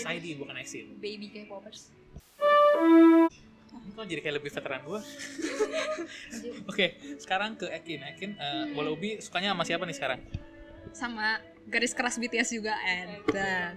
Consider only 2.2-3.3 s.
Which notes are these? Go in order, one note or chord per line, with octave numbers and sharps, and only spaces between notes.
D5
E4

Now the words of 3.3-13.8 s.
Kok jadi kayak lebih veteran gue? Oke, sekarang ke Ekin. Ekin, uh, Wallaby sukanya sama siapa nih sekarang? Sama garis keras BTS juga ada.